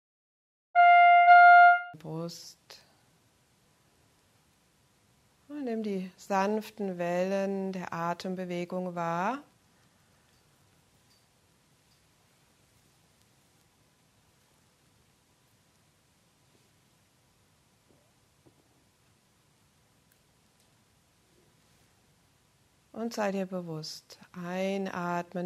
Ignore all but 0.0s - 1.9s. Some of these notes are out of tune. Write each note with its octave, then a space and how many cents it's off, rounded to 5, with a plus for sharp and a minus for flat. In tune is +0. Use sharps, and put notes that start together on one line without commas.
F5 +5
F5 +15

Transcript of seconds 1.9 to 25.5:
Brust. Und nimm die sanften Wellen der Atembewegung wahr. Und sei dir bewusst. Einatmen,